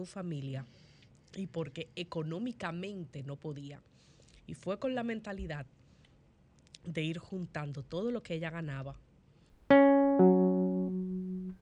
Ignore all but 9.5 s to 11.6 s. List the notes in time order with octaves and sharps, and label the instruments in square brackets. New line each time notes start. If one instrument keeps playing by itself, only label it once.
[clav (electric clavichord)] C#4
[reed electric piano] F#3